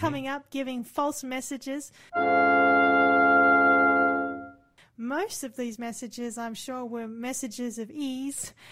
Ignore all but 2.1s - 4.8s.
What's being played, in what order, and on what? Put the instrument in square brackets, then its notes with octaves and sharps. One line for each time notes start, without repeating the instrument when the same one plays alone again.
[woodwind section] F2 G#2 C#4 F5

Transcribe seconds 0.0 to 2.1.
coming up giving false messages.